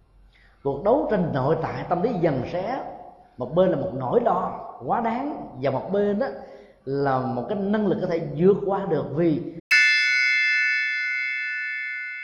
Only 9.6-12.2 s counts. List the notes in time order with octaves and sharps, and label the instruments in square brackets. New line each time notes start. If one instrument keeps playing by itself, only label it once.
[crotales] F#6 A6 C7 C#7 E7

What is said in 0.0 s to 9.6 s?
Cuộc đấu tranh nội tại tâm lý dần xé, một bên là một nỗi lo quá đáng và một bên đó là một cái năng lực có thể vượt qua được vì